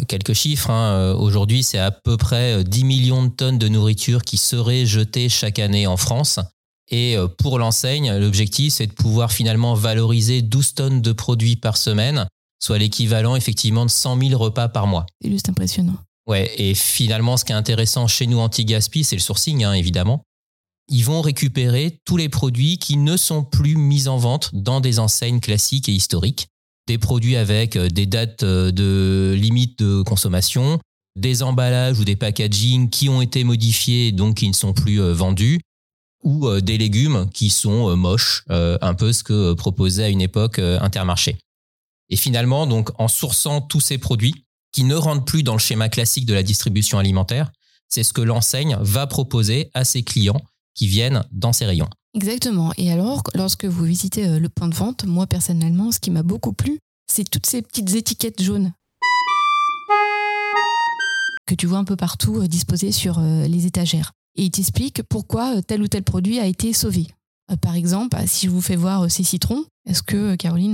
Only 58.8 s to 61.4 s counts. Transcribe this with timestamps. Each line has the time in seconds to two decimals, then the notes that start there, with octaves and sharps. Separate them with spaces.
59.02 B5
59.28 D6
59.89 G#4
60.56 A#5
61.00 G6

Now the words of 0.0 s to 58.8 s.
quelques chiffres, hein, aujourd'hui c'est à peu près 10 millions de tonnes de nourriture qui seraient jetées chaque année en France. Et pour l'enseigne, l'objectif c'est de pouvoir finalement valoriser 12 tonnes de produits par semaine, soit l'équivalent effectivement de 100 000 repas par mois. C'est juste impressionnant. Ouais, et finalement ce qui est intéressant chez nous anti-gaspi, c'est le sourcing, hein, évidemment ils vont récupérer tous les produits qui ne sont plus mis en vente dans des enseignes classiques et historiques. Des produits avec euh, des dates euh, de limite de consommation, des emballages ou des packaging qui ont été modifiés donc qui ne sont plus euh, vendus, ou des légumes qui sont moches, un peu ce que proposait à une époque Intermarché. Et finalement, donc en sourçant tous ces produits qui ne rentrent plus dans le schéma classique de la distribution alimentaire, c'est ce que l'enseigne va proposer à ses clients qui viennent dans ces rayons. Exactement. Et alors, lorsque vous visitez euh, le point de vente, moi personnellement, ce qui m'a beaucoup plu, c'est toutes ces petites étiquettes jaunes